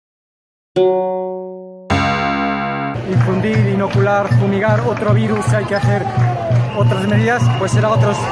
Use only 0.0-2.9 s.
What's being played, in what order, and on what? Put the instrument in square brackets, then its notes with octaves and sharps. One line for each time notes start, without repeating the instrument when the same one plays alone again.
[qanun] F#3
[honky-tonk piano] C#2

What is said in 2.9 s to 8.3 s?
infundir, inocular, fumigar otro virus, hay que hacer otras medidas, pues será otros,